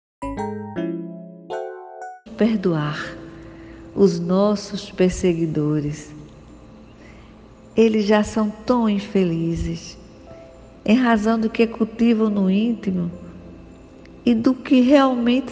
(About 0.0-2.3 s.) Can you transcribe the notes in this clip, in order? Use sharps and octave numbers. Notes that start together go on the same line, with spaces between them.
G#1 C#4 B5
G#2 G#3 A4 G5 A#5
F3 G#3 C#4 E4
F#4 A4 C5 E5 F#5 G5
F#5